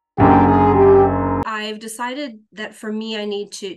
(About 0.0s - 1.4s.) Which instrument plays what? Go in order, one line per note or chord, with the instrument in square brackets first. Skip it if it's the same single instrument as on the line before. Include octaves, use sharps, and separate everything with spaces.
[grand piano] F#1 F#2 D3 [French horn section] G4
[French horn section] G#4
G4